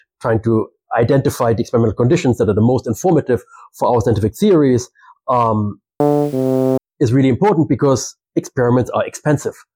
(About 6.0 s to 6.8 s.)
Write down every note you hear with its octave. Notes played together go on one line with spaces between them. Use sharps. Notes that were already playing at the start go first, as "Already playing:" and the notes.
Already playing: D3
C3